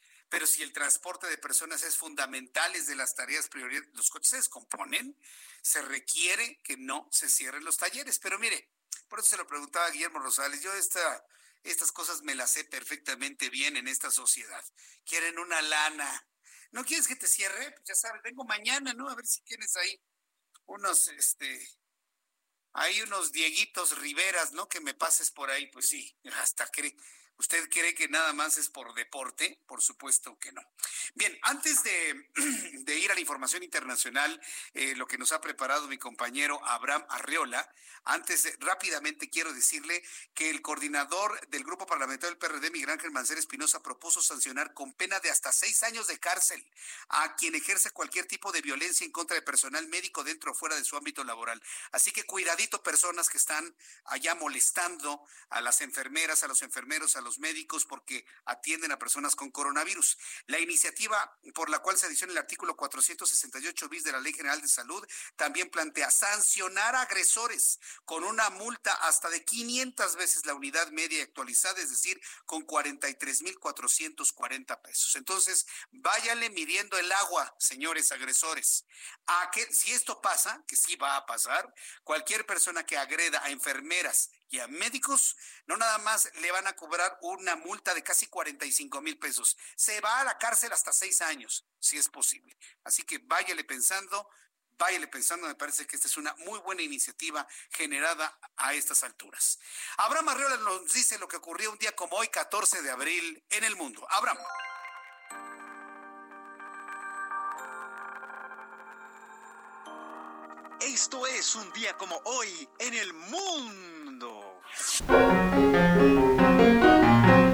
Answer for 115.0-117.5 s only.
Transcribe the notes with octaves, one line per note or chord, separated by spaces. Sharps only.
C4 F#4 A#4 C#5
F#3
C#4 G#4
F3
G#3 C#4
C3
F#3 C4
A#3
D#4 F#4
A#2
F#3 C4